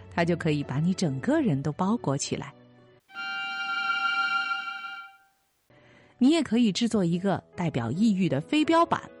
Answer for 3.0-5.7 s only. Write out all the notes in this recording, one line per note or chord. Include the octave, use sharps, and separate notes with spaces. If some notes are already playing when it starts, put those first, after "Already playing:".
G5 F6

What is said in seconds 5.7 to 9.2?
你也可以制作一个代表抑郁的飞镖板，